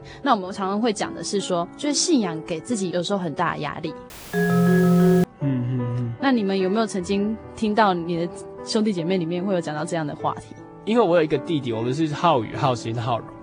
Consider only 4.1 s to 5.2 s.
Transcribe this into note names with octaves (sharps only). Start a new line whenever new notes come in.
F3 G#4
C3
F3 F#4
C3
F3 F#4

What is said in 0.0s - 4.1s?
那我们常常会讲的是说，就是信仰给自己有时候很大的压力。